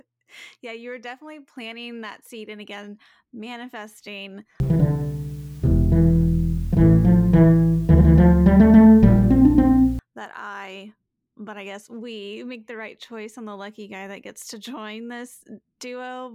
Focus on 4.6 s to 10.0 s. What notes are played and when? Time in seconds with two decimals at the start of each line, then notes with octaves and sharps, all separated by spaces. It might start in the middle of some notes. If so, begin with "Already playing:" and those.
Already playing: C2 C3
4.70 E3
4.79 D3
5.63 E1 E2 C3
5.92 E3
6.73 F3
6.77 A1 A2 E3
7.05 F3
7.33 E3
7.89 D2 D3 E3
7.98 F3
8.04 E3
8.18 F3
8.46 G3
8.60 A3
8.74 A3
9.02 A#1 A#2 G3
9.30 C4
9.45 D4
9.58 C4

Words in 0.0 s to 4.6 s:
yeah, you were definitely planting that seed and again manifesting